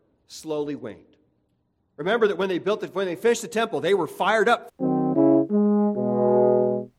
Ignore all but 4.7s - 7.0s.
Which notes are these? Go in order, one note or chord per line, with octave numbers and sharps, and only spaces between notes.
D#3 F#3 C4
C#3 C#4 E4
G#3
B2 G#3